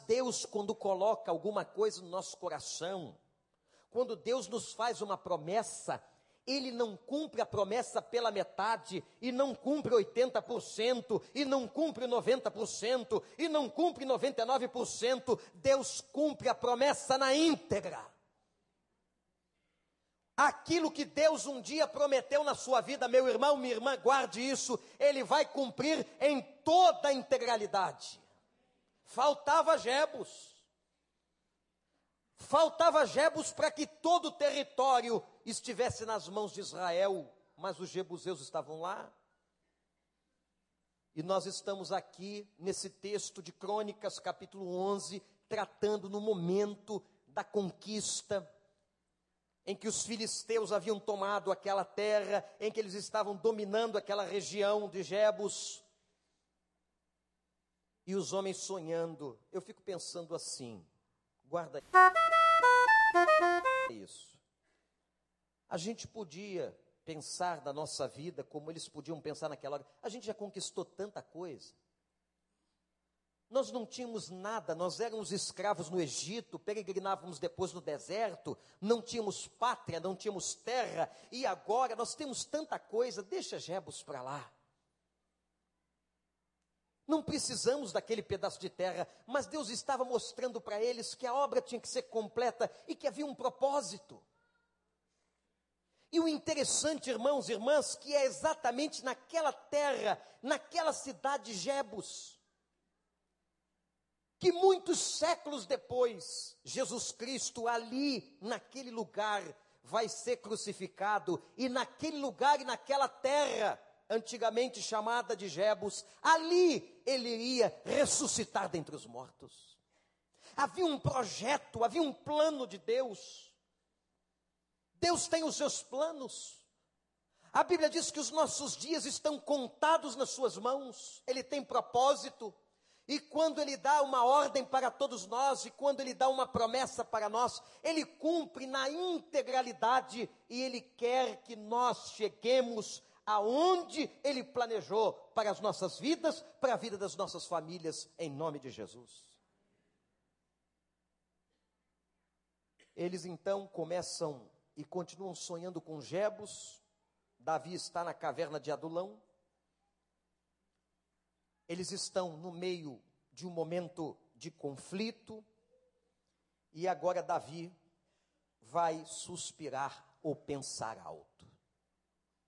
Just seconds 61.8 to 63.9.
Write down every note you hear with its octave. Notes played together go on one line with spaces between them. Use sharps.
F#4
E5
E5
B4
A5
F4
D#5
F4
C5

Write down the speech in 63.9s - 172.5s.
isso. A gente podia pensar da nossa vida como eles podiam pensar naquela hora. A gente já conquistou tanta coisa. Nós não tínhamos nada, nós éramos escravos no Egito, peregrinávamos depois no deserto, não tínhamos pátria, não tínhamos terra, e agora nós temos tanta coisa, deixa Jebus para lá. Não precisamos daquele pedaço de terra, mas Deus estava mostrando para eles que a obra tinha que ser completa e que havia um propósito. E o interessante, irmãos e irmãs, que é exatamente naquela terra, naquela cidade de que muitos séculos depois, Jesus Cristo ali, naquele lugar, vai ser crucificado, e naquele lugar e naquela terra, antigamente chamada de Jebus, ali ele iria ressuscitar dentre os mortos. Havia um projeto, havia um plano de Deus. Deus tem os seus planos. A Bíblia diz que os nossos dias estão contados nas suas mãos. Ele tem propósito. E quando Ele dá uma ordem para todos nós, e quando Ele dá uma promessa para nós, Ele cumpre na integralidade e Ele quer que nós cheguemos aonde Ele planejou para as nossas vidas, para a vida das nossas famílias, em nome de Jesus. Eles então começam e continuam sonhando com Jebus. Davi está na caverna de Adulão eles estão no meio de um momento de conflito, e agora Davi vai suspirar ou pensar alto.